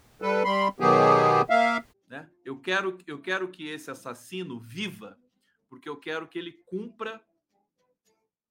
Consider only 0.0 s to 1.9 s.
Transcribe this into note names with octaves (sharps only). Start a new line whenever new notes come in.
G3 A4 B4
G3 B5 C6
B2 D#3 F#3 B3 G4 G#4
A#3 E5 F5